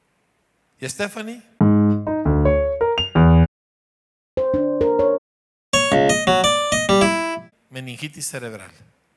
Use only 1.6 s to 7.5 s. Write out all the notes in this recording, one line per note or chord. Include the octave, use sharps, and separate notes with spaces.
G#2
D#4
D2
C#5
A#4
F7
E2
C5
D4
A#4
C#5
C#5
C#2
D#5
F#3
D5
D#5
G3
E4